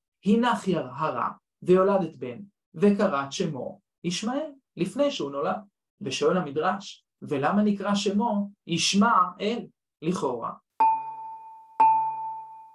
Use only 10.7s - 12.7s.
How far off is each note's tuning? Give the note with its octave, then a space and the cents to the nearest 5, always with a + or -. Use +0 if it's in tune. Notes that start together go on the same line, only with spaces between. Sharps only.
A5 +20
A5 +15